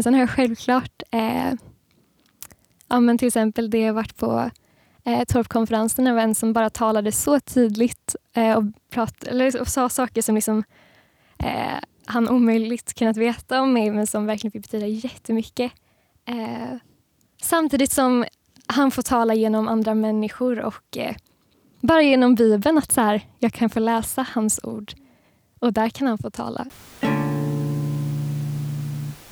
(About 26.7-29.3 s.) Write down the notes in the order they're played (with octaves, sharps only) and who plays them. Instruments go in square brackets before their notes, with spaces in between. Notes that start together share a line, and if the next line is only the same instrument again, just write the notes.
[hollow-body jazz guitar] A#2 D3 A3 C#4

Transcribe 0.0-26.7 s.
sen har jag självklart eh, ja, men till exempel det jag varit på eh, Torpkonferensen av en som bara talade så tydligt eh, och, prat, eller, och sa saker som liksom, eh, han omöjligt kunnat veta om mig men som verkligen fick betyda jättemycket. Eh, samtidigt som han får tala genom andra människor och eh, bara genom Bibeln att så här, jag kan få läsa hans ord och där kan han få tala